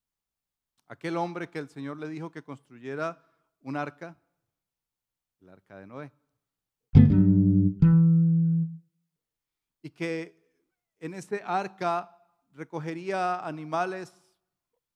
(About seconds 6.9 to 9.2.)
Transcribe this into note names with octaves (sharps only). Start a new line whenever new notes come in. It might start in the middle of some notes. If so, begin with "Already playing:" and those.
G2 D3 A3 B3
G2 F#3
E3